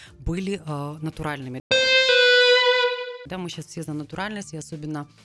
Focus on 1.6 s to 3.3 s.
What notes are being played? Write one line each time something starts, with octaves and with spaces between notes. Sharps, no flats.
C5
B4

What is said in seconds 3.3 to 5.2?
Да? Мы сейчас все за натуральность, и особенно,